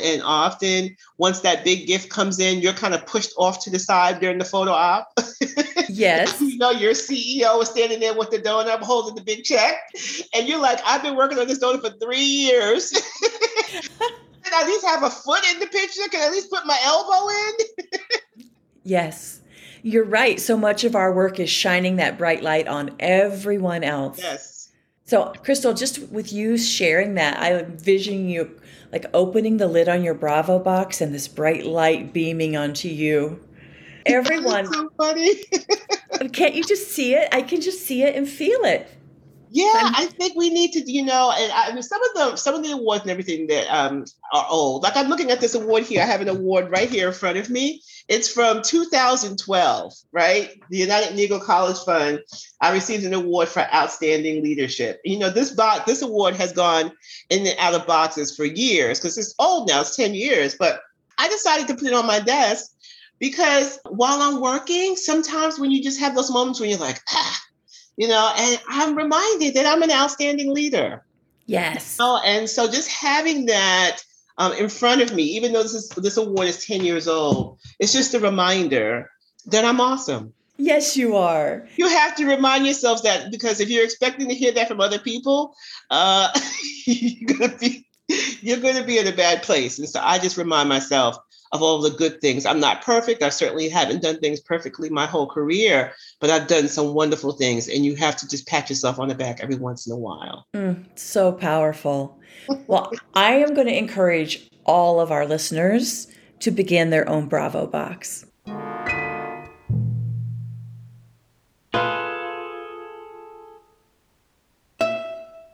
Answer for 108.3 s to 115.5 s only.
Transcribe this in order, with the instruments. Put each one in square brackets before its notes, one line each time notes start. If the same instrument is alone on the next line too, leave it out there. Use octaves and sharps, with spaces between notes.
[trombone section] B2 D#3 F4 [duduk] D3 [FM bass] G#3
[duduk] D3 [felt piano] B6 D#7
[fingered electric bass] A#2 D#3 E3 G#3
[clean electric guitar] F4 [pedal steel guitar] G#4 A4 [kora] B4 F5
[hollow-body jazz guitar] E5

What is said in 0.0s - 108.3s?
And often once that big gift comes in you're kind of pushed off to the side during the photo op. Yes. You know your ceo is standing there with the donor holding the big check. And you're like i've been working on this donor for three years. Can I at least have a foot in the picture? Can I at least put my elbow in? Yes you're right. So much of our work is shining that bright light on everyone else. Yes. So, Christal, just with you sharing that, I envision you like opening the lid on your Bravo box and this bright light beaming onto you. Everyone. so funny. can't you just see it? I can just see it and feel it. Yeah, I think we need to, you know, and I mean, some of the some of the awards and everything that um, are old. Like I'm looking at this award here. I have an award right here in front of me. It's from 2012, right? The United Negro College Fund. I received an award for outstanding leadership. You know, this box, this award has gone in and out of boxes for years because it's old now. It's 10 years, but I decided to put it on my desk because while I'm working, sometimes when you just have those moments when you're like, ah you know, and I'm reminded that I'm an outstanding leader. Yes. Oh, and so just having that um, in front of me, even though this is this award is 10 years old, it's just a reminder that I'm awesome. Yes, you are. You have to remind yourselves that because if you're expecting to hear that from other people, uh, you're gonna be you're gonna be in a bad place. And so I just remind myself of all the good things. I'm not perfect. I certainly haven't done things perfectly my whole career, but I've done some wonderful things. And you have to just pat yourself on the back every once in a while. Mm, so powerful. well, I am going to encourage all of our listeners to begin their own Bravo box.